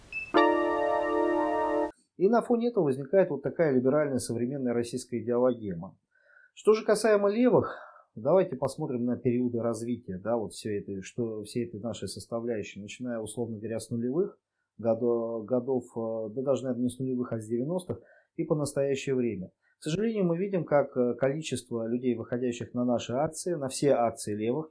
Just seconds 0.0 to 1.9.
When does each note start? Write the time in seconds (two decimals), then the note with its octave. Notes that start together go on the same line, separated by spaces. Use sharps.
0.12 E7
0.34 D#4 F4 A4 D5 A#5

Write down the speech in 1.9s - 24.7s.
И на фоне этого возникает вот такая либеральная современная российская идеологема. Что же касаемо левых, давайте посмотрим на периоды развития, да, вот все это, что, все этой нашей составляющей, начиная, условно говоря, с нулевых, годов, годов да даже, наверное, не с нулевых, а с 90-х, и по настоящее время. К сожалению, мы видим, как количество людей, выходящих на наши акции, на все акции левых,